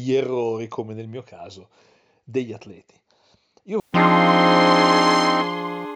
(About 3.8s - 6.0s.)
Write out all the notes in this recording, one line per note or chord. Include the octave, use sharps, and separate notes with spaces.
F3 C4 D4 D#4 G#4 C6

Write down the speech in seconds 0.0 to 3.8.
gli errori, come nel mio caso, degli atleti. Io